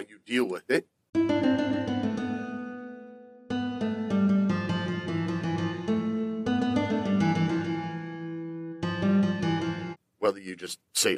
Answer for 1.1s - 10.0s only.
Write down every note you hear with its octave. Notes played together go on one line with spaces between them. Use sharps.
E4
D4
C4
D4
C4
B3
A3
B3
B3
A3
G3
G3
F3
F3
F3
E3
F3
E3
F3
A3
B3
B3
D4
A3
G3
E3
E3
F3
E3
F3
G3
F3
E3
F3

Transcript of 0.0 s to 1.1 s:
you deal with it,